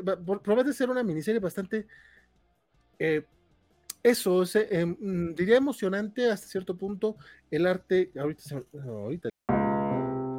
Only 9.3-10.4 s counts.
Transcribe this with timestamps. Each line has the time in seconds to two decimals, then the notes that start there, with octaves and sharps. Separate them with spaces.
9.49 C#2
9.90 C3